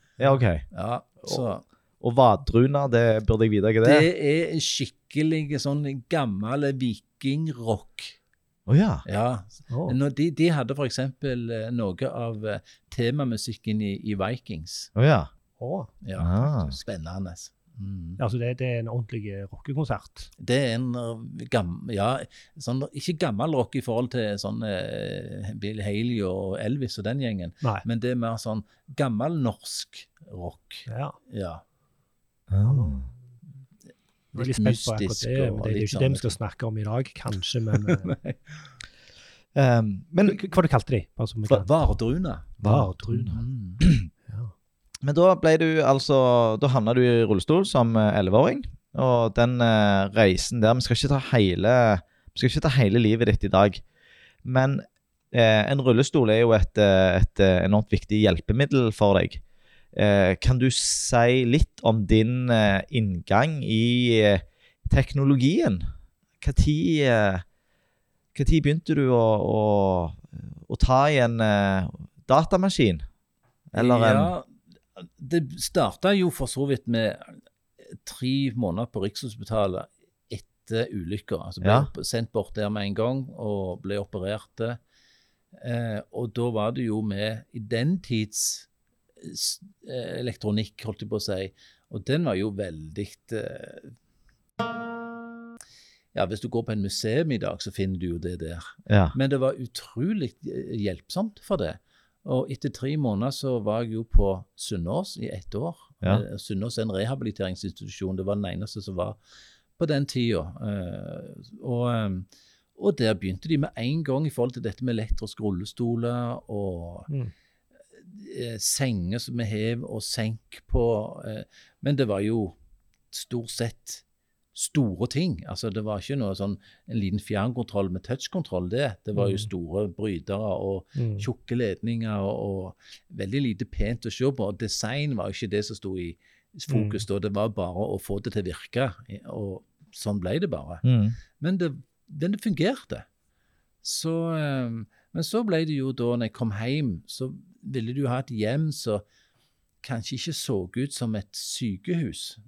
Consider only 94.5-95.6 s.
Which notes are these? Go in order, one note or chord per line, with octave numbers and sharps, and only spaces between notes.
A#3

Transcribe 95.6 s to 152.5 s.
Ja, hvis du går på en museum i dag, så finner du jo det der. Ja. Men det var utrolig eh, hjelpsomt for det. Og etter tre måneder så var jeg jo på Sunnaas i ett år. Ja. Eh, Sunnaas er en rehabiliteringsinstitusjon. Det var den eneste som var på den tida. Eh, og, eh, og der begynte de med en gang i forhold til dette med elektriske rullestoler og Mm. Eh, senger som vi hev og senk på. Eh, men det var jo stort sett store ting. Altså Det var ikke noe sånn en liten fjernkontroll med touchkontroll. Det Det var jo Mm. store brytere og Mm. tjukke ledninger og, og veldig lite pent å se på. Og design var jo ikke det som sto i fokus da. Det var bare å få det til å virke. Og sånn ble det bare. Mm. Men det, den fungerte. Så, eh, men så ble det jo da, når jeg kom hjem, så ville du ha et hjem som kanskje ikke så ut som et sykehus.